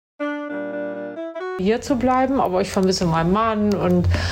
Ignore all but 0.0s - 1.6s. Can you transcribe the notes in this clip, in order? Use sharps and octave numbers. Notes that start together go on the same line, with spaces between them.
D4
A#2 G3 D4
D4
D4
E4
E4
F#4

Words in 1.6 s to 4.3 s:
hier zu bleiben. Aber ich vermisse meinen Mann und